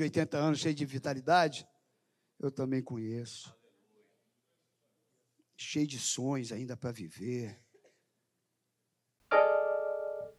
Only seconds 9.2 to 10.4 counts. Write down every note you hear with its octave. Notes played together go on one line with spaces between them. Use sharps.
G#4 A4 D5 D#5 D6 F6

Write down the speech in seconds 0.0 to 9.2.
de 80 anos cheio de vitalidade? Eu também conheço. Cheio de sonhos ainda para viver.